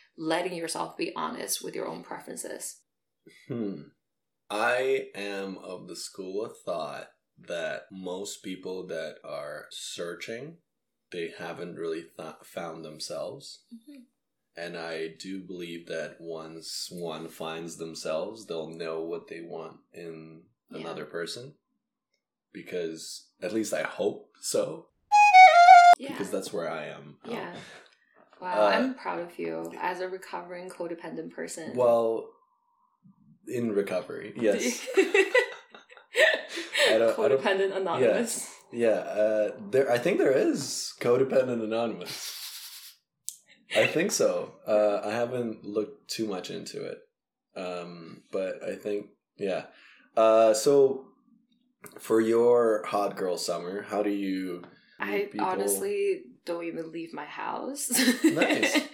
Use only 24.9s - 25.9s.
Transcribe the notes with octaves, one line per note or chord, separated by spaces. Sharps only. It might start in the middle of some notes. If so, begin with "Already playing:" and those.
G#5
F#5
D#5
F5
F#5
F5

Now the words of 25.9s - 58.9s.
Yeah. Because that's where I am. Um, Yeah. Wow, Uh, I'm proud of you as a recovering codependent person. Well, in recovery, yes. I don't- I don't- anonymous. Yeah, uh, there. I think there is codependent anonymous. I think so. Uh, I haven't looked too much into it, um, but I think yeah. Uh, so, for your hot girl summer, how do you? I people? honestly don't even leave my house. Nice.